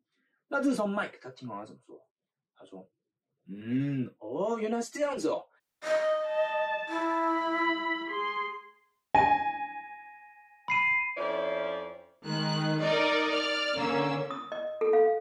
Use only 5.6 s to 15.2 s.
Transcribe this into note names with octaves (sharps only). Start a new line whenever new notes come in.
D#5
A5
E4
B5
G#4 C6
G#5 A#6 D#7
B5 C7 D#7
F2 F3 C#4 E4 C5 D5
D#3 G#3 F#6
D#4 A#4 D5 D#5
D5 F6
D3 A#3 C#4 E6
D#6
D#5
A4
F5